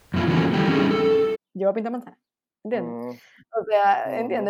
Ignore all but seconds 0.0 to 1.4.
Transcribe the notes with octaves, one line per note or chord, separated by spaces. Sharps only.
F#2 B2 E4 F4
D3 E3 F3 A#3 C#4 F#4
G3 E4 G4 A4
C#4 D#4 E4 G4 G#4
A4